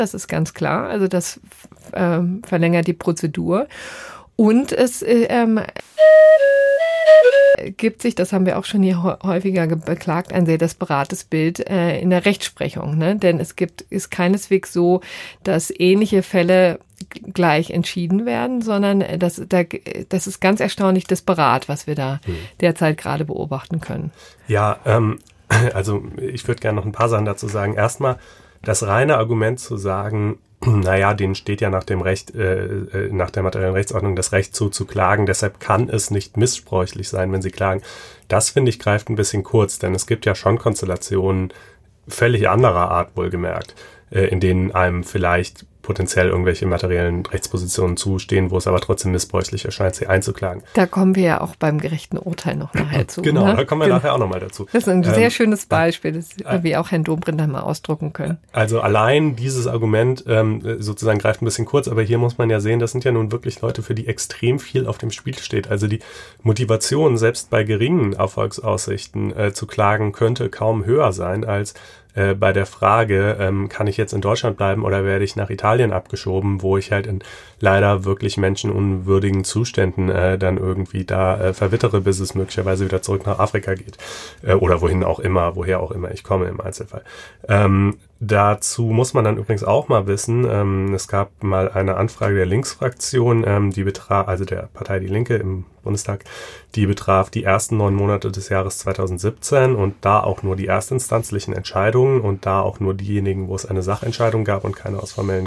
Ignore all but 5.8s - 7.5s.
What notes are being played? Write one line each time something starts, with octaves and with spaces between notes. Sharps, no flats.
D#5
C#5
E5
D#5
B4
C#5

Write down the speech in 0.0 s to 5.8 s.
Das ist ganz klar. Also das äh, verlängert die Prozedur. Und es äh, ähm,